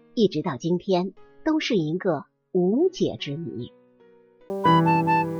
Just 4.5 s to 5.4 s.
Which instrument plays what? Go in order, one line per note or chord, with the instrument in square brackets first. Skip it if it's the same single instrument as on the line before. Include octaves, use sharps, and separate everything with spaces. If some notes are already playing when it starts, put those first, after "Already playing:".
Already playing: [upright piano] G3
[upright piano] E3 [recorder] B5
[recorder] A5
A5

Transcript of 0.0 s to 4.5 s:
一直到今天都是一个无解之谜。